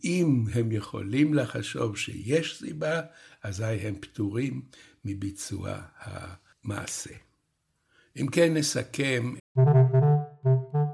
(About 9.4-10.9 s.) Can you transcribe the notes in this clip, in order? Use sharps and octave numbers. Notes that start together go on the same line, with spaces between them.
C3
D3
C3
C3
D3
C3
D3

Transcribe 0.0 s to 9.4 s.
אם הם יכולים לחשוב שיש סיבה, אזי הם פטורים מביצוע המעשה. אם כן, נסכם